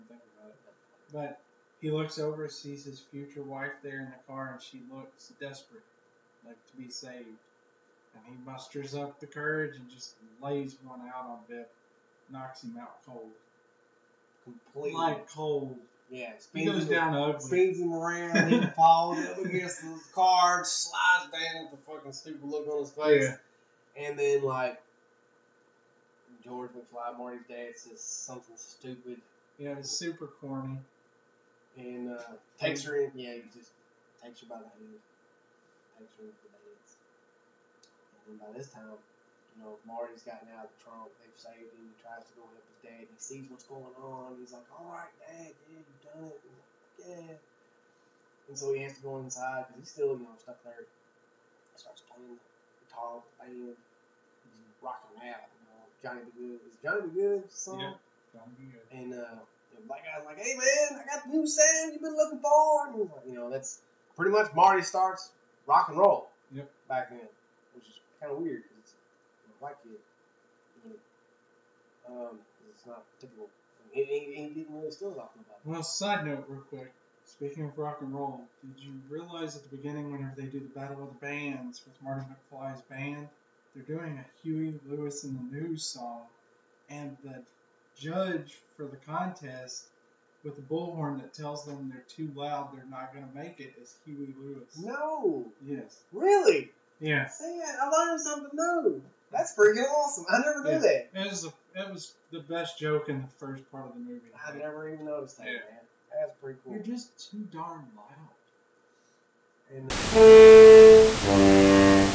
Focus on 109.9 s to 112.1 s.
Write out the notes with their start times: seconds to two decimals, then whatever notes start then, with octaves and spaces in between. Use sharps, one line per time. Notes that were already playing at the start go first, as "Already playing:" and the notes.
110.14 A3
111.23 G2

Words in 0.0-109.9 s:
and think about it. But he looks over, sees his future wife there in the car, and she looks desperate, like to be saved. And he musters up the courage and just lays one out on Biff, knocks him out cold. Completely. Like cold. yeah, He spins goes him- down ugly. spins him around, he falls up against the car, slides down with a fucking stupid look on his face. Yeah. And then, like, George McFly, Marty's dad, says something stupid Yeah, it's super corny. and uh, takes her in. Yeah, he just takes her by the hand, takes her into the dance. And then by this time, you know, Marty's gotten out of the trunk. They've saved him. He tries to go help his dad. He sees what's going on. He's like, "All right, Dad, yeah, you've done it." Yeah. And so he has to go inside because he's still, you know, stuck there. He starts playing the guitar band. He's rocking out. Johnny B. Goode. Is Johnny B. Goode song? Yeah. Good. And uh, the black guy's like, "Hey man, I got the new sound you've been looking for." And he's like, you know, that's pretty much Marty starts rock and roll. Yep. Back then, which is kind of weird because it's you know, a white kid. doing it. Um, 'cause it's not typical. He, he, he didn't really still talking about. nobody. Well, side note, real quick. Speaking of rock and roll, did you realize at the beginning, whenever they do the Battle of the Bands with Marty McFly's band, they're doing a Huey Lewis and the News song, and the judge for the contest with the bullhorn that tells them they're too loud, they're not going to make it, is Huey Lewis. No, Yes. really? Yes. See, I I learned something new. That's freaking awesome. I never knew Yeah. that. It was, a, it was the best joke in the first part of the movie. I never even noticed that, Yeah. man. That's pretty cool. You're just too darn loud. And